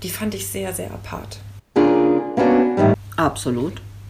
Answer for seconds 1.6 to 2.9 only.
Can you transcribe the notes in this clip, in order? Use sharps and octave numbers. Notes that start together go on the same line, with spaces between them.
C#3 A#3 D4 F4 G#4
A#3 B3 C#4 D4 F#4
A2 D#3 E3 G3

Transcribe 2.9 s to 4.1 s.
Absolut.